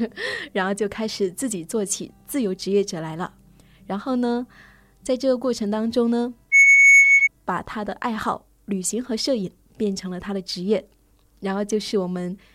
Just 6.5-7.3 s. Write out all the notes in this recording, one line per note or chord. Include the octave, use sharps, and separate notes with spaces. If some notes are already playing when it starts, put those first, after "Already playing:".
C#7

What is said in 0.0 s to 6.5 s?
然后就开始自己做起自由职业者来了。然后呢，在这个过程当中呢，